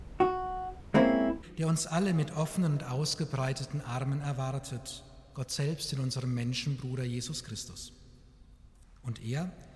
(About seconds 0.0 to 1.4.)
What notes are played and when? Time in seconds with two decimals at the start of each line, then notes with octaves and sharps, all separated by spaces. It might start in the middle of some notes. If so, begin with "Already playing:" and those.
0.20 F#4
0.94 G#3 A#3 C4 C#4 E4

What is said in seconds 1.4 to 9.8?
der uns alle mit offenen und ausgebreiteten Armen erwartet, Gott selbst in unserem Menschenbruder Jesus Christus. Und er,